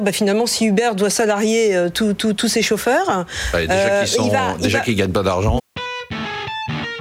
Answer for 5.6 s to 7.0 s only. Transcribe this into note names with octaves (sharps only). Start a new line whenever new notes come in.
B4
D#2 A3
G#4 A4
A5
D#2 D3
A#4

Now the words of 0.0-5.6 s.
bah, finalement, si Uber doit salarier euh, tous ses chauffeurs, Ouais, déjà qu'ils va- qu'ils gagnent pas d'argent.